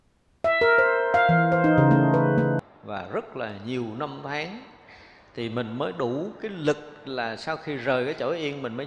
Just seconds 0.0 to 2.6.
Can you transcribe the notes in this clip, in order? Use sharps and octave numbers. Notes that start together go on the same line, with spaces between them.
E5
A#4
C5
F5
E3
C5
D#4
C#3
A3
B4
A3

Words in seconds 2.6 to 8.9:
và rất là nhiều năm tháng thì mình mới đủ cái lực là sau khi rời cái chỗ yên mình mới